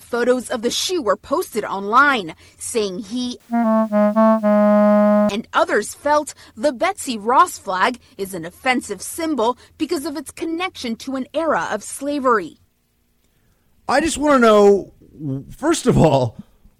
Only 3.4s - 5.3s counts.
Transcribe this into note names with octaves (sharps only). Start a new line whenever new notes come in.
A#3
A3
G#3
A3
G#3